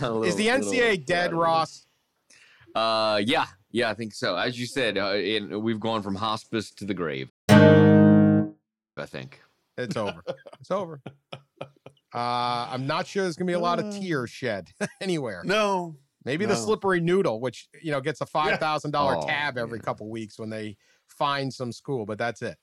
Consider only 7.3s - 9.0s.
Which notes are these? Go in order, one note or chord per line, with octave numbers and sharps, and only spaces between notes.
G#2 D#3 D4